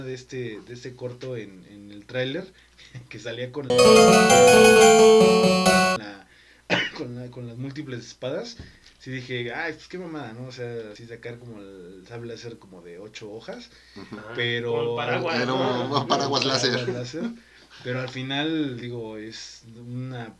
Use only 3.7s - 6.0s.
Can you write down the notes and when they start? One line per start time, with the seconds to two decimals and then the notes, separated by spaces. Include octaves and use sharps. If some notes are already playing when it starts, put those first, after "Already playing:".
Already playing: B2
3.79 C#5 D#5
3.85 A3
3.96 D#5 F5
4.08 F#3
4.13 E5 F#5
4.30 B2 F5 G5
4.47 F#5 G#5
4.53 A3
4.64 F#5 G#5
4.76 A3
4.81 F5 G5
4.99 A3
5.21 F#3
5.43 F#3
5.66 F#3 E5 F#5